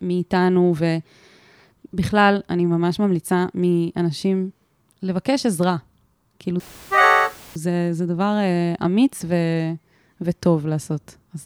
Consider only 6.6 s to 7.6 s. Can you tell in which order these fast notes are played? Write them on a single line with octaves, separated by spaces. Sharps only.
G4 D#5 F#5 C#5 A4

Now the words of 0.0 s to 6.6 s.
מאיתנו, ובכלל, אני ממש ממליצה מאנשים לבקש עזרה. כאילו,